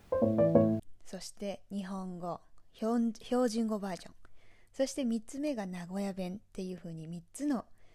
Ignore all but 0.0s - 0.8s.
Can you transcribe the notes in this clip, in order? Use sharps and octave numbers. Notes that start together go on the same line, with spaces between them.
C5
A2 C#5
E3 D5
A2 C#5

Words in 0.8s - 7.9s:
そして日本語。標準語バージョン。そして3つ目が名古屋弁っていう風に3つの